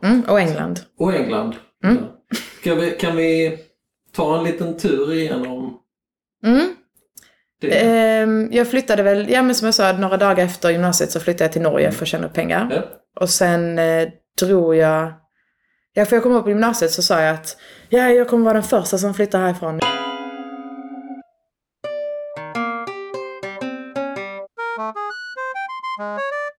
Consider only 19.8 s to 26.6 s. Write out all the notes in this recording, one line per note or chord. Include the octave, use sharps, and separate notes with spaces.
C4 C#4 G#4 B4 F5 F#5 B5
D5
D#3
A#3
G4
C5
G3
C4
C#4
G3
A#4
A3
G#4
F#6
C5
G5
C6
C6
G#3
C#5
D5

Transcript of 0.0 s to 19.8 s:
mm, och England. Och England. Mm. Ja. Kan, vi, kan vi ta en liten tur igenom Mm. Ehm, jag flyttade väl, ja men som jag sa, några dagar efter gymnasiet så flyttade jag till Norge för att tjäna upp pengar. Ja. Och sen eh, drog jag... Ja, för jag kom upp på gymnasiet så sa jag att ja, jag kommer vara den första som flyttar härifrån.